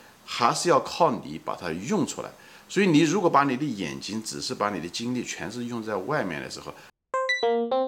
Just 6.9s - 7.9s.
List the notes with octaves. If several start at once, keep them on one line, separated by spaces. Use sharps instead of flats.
C5
B6
A#3
C4